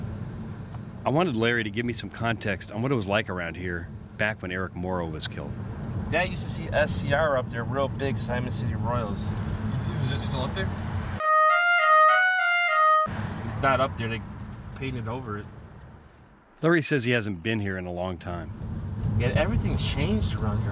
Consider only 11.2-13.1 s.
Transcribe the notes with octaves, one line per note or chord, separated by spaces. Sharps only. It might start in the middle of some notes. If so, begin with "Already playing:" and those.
Already playing: D#5
F5
D#5
F#5
F5
D#5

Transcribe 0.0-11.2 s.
I wanted Larry to give me some context on what it was like around here back when Eric Morrow was killed. Dad used to see SCR up there, real big Simon City Royals. Is it still up there?